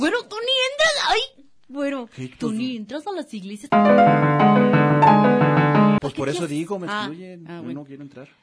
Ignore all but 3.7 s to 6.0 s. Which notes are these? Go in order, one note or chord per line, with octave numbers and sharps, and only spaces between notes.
G#3 F5
B3 D5
F5
D3
D3
G#3 F#5
B3
D3
D3
A5
G#3 G#5
B3
D3
D3
G#3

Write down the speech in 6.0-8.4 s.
pues ¿para por eso digo, me Ah, excluyen. ah, Yo bueno. no quiero entrar.